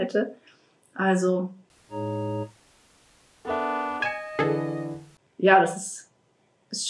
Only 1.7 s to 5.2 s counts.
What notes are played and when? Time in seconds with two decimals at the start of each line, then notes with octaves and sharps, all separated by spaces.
1.91 A2 G#3 D#4 G#4 C#5 A#5
3.45 B3 D4 A4 A#4 E5
4.02 D#5 G#5 C#7 E7
4.39 D3 E3 G#4 A4 B4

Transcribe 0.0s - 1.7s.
hätte. Also